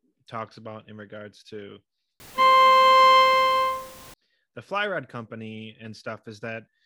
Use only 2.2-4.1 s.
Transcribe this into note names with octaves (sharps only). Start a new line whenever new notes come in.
C5 C6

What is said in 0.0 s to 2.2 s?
talks about in regards to